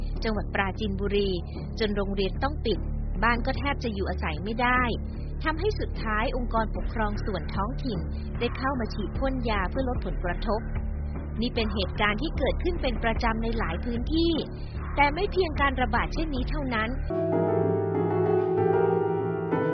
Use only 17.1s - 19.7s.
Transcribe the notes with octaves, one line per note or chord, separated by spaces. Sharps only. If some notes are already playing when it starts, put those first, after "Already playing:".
Already playing: G#2 E3 E4 F#4
G#2 E3 G#4 A#4
G4 A4
G#2 E3
G#2 E3 F#4 G#4
F#4 G#4
A2 E3 F#4 G#4
A2 E3 G4 A4
G#4 A#4
A2 E3
A2 E3
C3 D#3 A4 B4